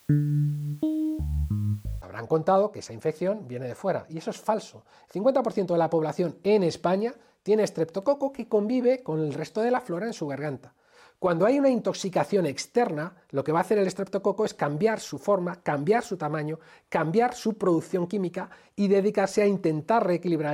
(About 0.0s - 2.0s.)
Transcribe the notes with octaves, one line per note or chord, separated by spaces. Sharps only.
D3
D#4
D2
G#2
G#1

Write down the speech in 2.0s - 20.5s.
habrán contado que esa infección viene de fuera, y eso es falso. El 50% de la población en España tiene estreptococo que convive con el resto de la flora en su garganta. Cuando hay una intoxicación externa, lo que va a hacer el estreptococo es cambiar su forma, cambiar su tamaño, cambiar su producción química y dedicarse a intentar reequilibrar